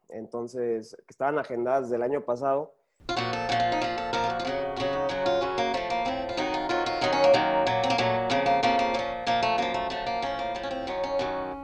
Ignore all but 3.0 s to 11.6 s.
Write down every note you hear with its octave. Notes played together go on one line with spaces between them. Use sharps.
F4
A#2 F3 F#4
A4
A#2 F3 F#4
F4
D#4
A#2 F3 F4
A4
A#2 F3 A#4
F4
F#4
F4
F2 C#3 F#3 F#4
F2 C#3 F#3 F#4
D#4
F#2 C#3 F#3 F#4
F4
F#2 C#3 F#3 C#4
A#3
A2 F3 A3
A#3
A2 F3 C4
F4
F2 D#3 F#3 D#4
F4
F2 D#3 F#3 F4
F4
F#2 D#3 F#3 D#4
C#4
A#3
F#2 D#3 F#3
A#2 F#3
C4
A#3
A#2 F#3 A3
F2 C#3 F3 A#3
A#3
F2 C#3 F3 A#3
A#3
A#2 F3 C#4
A#2 F3 A#3
A3
F#2 F3 A#3
A3
F#2 F3 A3
A#3
A2 F3 C#4
A#3
A2 F3
C#4
C4
F#2 D#3 F#3 C#4
C#4
F#2 D#3 F#3